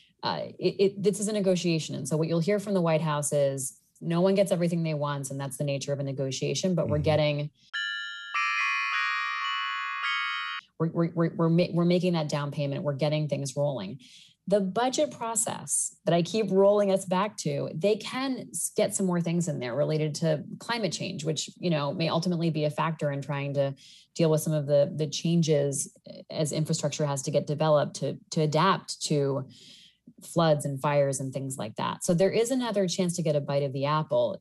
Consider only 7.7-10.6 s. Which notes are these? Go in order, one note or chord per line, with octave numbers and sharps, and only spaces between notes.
F6 G#6 A6 F#7
D6 E6 A#6 C7 D7 D#7
C#6 D6 B6 C7 D#7
D#6 E6 F#6 G#6 A#6 D7
C#6 F#7
D#6 F6 G#6 B6 C#7 G7